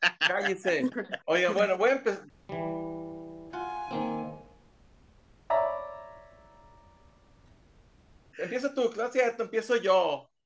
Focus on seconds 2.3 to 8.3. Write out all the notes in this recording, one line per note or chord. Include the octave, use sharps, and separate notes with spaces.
E3 G3
F4 F#5 G#5
D#3 A#3 C4
C#5 D5 E5 A#5 B5